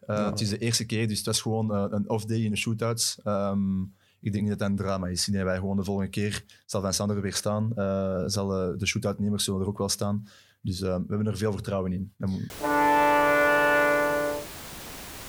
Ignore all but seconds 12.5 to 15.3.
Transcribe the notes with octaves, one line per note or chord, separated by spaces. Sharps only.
E2 D3 D4